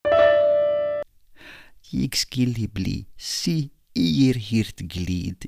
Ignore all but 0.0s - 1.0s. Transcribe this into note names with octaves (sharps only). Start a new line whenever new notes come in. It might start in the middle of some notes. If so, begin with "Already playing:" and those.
D5
E5
D5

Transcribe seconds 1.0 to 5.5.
Jag skulle bli si irhirt glid